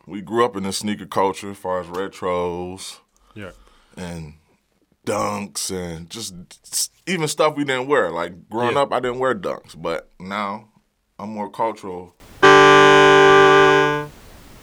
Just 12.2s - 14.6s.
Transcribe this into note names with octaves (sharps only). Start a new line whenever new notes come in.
D3 G4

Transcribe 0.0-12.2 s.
we grew up in the sneaker culture as far as retros yeah, and dunks and just even stuff we didn't wear. Like growing Yeah. up, I didn't wear dunks, but now I'm more cultural